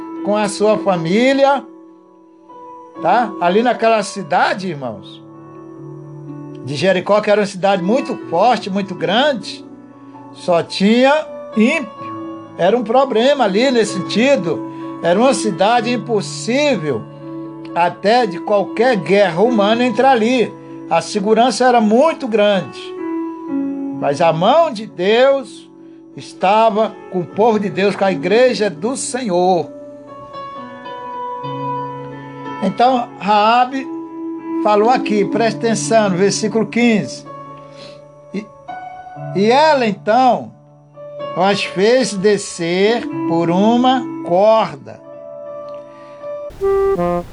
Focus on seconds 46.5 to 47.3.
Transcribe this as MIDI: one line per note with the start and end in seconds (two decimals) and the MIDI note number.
46.61 46.97 67
46.97 47.18 53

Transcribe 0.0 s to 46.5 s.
com a sua família, tá? Ali naquela cidade, irmãos, de Jericó, que era uma cidade muito forte, muito grande, só tinha ímpio. Era um problema ali nesse sentido. Era uma cidade impossível até de qualquer guerra humana entrar ali. A segurança era muito grande. Mas a mão de Deus estava com o povo de Deus, com a igreja do Senhor. Então, Raabe falou aqui, preste atenção, no versículo 15. E, e ela então as fez descer por uma corda